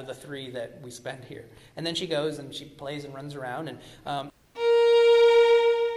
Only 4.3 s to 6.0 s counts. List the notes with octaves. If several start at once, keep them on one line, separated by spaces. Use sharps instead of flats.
A#4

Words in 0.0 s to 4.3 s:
of the three that we spend here. And then she goes and she plays and runs around, and, um,